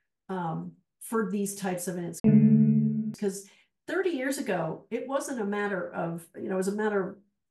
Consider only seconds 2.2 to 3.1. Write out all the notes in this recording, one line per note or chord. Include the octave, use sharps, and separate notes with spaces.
D3 G#3 A3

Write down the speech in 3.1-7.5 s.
Because 30 years ago, it wasn't a matter of, you know, it was a matter of